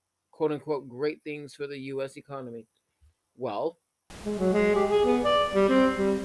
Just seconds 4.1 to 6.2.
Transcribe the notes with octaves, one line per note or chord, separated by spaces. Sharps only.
G#3
F#3
G#3
G4
G#4
B3
D5
G3
C4
G3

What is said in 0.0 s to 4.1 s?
quote unquote great things for the U.S. economy. Well,